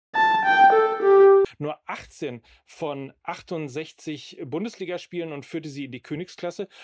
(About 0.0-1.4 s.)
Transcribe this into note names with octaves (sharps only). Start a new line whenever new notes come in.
A5
G5
A4
G4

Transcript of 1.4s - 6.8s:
nur 18 von 68 Bundesligaspielen und führte sie in die Königsklasse.